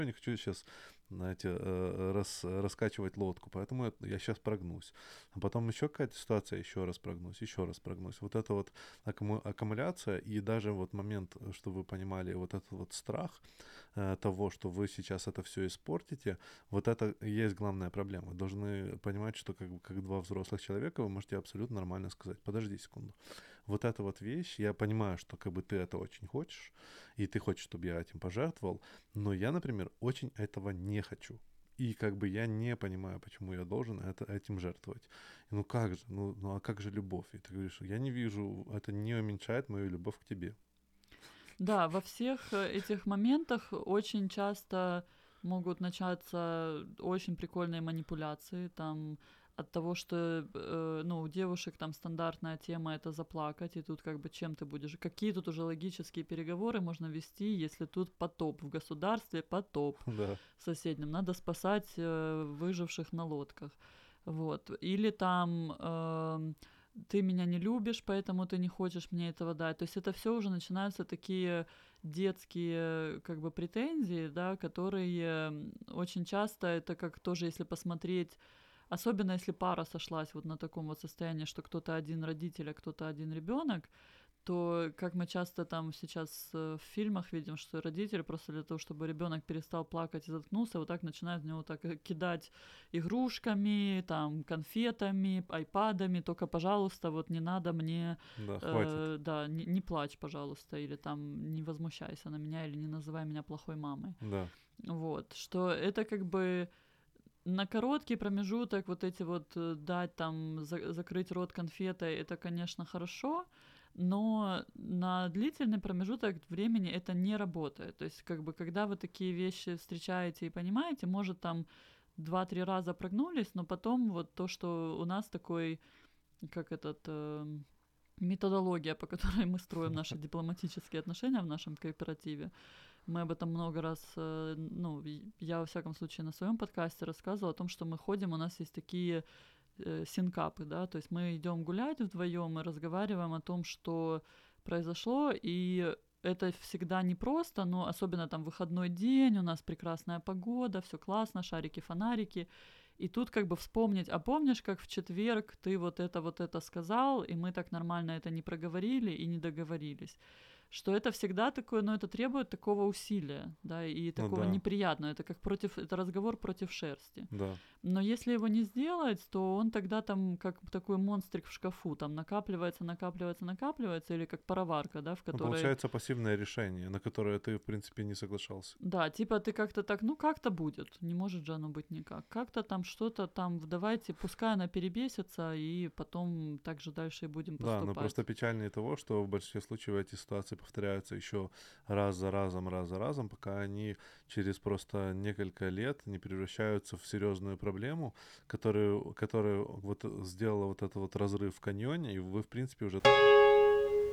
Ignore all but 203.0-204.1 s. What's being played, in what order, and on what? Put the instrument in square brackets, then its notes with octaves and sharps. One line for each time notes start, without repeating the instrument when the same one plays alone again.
[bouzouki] G#4 C#5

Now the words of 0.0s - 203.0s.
я не хочу сейчас, знаете, э, рас, раскачивать лодку, поэтому я сейчас прогнусь. А потом еще какая-то ситуация, еще раз прогнусь, еще раз прогнусь. Вот это вот аккуму- аккумуляция, и даже вот момент, что вы понимали, вот этот вот страх э, того, что вы сейчас это все испортите, вот это есть главная проблема проблема. Вы должны понимать, что как, как два взрослых человека вы можете абсолютно нормально сказать, подожди секунду. Вот эта вот вещь, я понимаю, что как бы ты это очень хочешь, и ты хочешь, чтобы я этим пожертвовал, но я, например, очень этого не хочу. И как бы я не понимаю, почему я должен это, этим жертвовать. И ну как же, ну, ну а как же любовь? И ты говоришь, я не вижу, это не уменьшает мою любовь к тебе. Да, во всех э, этих моментах очень часто могут начаться очень прикольные манипуляции, там от того, что э, ну, у девушек там стандартная тема это заплакать, и тут как бы чем ты будешь, какие тут уже логические переговоры можно вести, если тут потоп? В государстве, потоп. Да. соседнем, надо спасать э, выживших на лодках, вот, или там э, ты меня не любишь, поэтому ты не хочешь мне этого дать. То есть это все уже начинаются такие детские как бы претензии, да, которые очень часто это как тоже, если посмотреть Особенно если пара сошлась вот на таком вот состоянии, что кто-то один родитель, а кто-то один ребенок, то как мы часто там сейчас э, в фильмах видим, что родители просто для того, чтобы ребенок перестал плакать и заткнулся, вот так начинают в него так э, кидать игрушками, там, конфетами, айпадами, только, пожалуйста, вот не надо мне... Да, э, да, не, не плачь, пожалуйста, или там не возмущайся на меня, или не называй меня плохой мамой. Да. Вот, что это как бы на короткий промежуток вот эти вот э, дать там за, закрыть рот конфетой, это, конечно, хорошо, но на длительный промежуток времени это не работает. То есть, как бы, когда вы такие вещи встречаете и понимаете, может, там два-три раза прогнулись, но потом вот то, что у нас такой, как этот, э, методология, по которой мы строим наши дипломатические отношения в нашем кооперативе, мы об этом много раз, э, ну, я, во всяком случае, на своем подкасте рассказывала о том, что мы ходим, у нас есть такие э, синкапы, да, то есть мы идем гулять вдвоем и разговариваем о том, что произошло, и это всегда непросто, но особенно там выходной день, у нас прекрасная погода, все классно, шарики, фонарики. И тут как бы вспомнить, а помнишь, как в четверг ты вот это, вот это сказал, и мы так нормально это не проговорили и не договорились что это всегда такое, но это требует такого усилия, да, и ну такого ну, да. неприятного. Это как против, это разговор против шерсти. Да. Но если его не сделать, то он тогда там как такой монстрик в шкафу, там накапливается, накапливается, накапливается, или как пароварка, да, в ну, которой... Ну, получается пассивное решение, на которое ты, в принципе, не соглашался. Да, типа ты как-то так, ну как-то будет, не может же оно быть никак. Как-то там что-то там, давайте, пускай она перебесится, и потом так же дальше и будем поступать. Да, но просто печальнее того, что в большинстве случаев эти ситуации повторяются еще раз за разом, раз за разом, пока они через просто несколько лет не превращаются в серьезную проблему, которую, которая вот сделала вот этот вот разрыв в каньоне, и вы, в принципе, уже